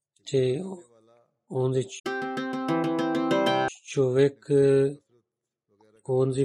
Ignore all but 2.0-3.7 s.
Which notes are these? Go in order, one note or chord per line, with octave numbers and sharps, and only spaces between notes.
C4 G4
C4
C4
C4
E3
E3
C4
C4
G3 C5
C3 G5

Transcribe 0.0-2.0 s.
че онзи